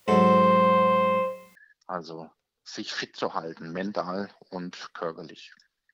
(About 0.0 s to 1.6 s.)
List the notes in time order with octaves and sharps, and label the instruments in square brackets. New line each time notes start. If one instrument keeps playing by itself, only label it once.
[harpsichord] G#2 F#3 A4 [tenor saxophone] C5